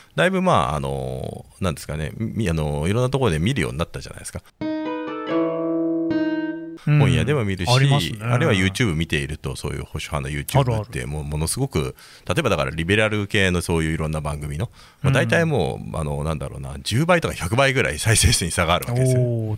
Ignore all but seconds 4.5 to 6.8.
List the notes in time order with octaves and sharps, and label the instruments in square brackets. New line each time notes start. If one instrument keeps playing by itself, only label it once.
[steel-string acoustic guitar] D#4
[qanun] B4
A4 D5
E3 C#5 B5
[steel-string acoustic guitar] D#4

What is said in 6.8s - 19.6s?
うん、本屋でも見るし、あ,、ね、あるいは YouTube 見ていると、そういう保守派の YouTube ってもうものすごく、例えばだからリベラル系のそういういろんな番組の、まあ、大体もう、あのなんだろうな、10倍とか100倍ぐらい再生数に差があるわけですよ。